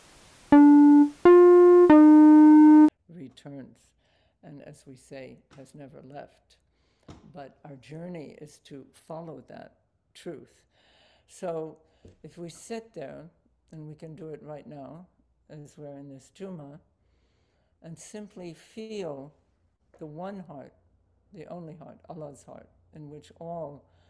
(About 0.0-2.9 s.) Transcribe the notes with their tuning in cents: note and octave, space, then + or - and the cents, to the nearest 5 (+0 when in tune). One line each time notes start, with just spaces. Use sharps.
D4 -15
F4 +25
D#4 -35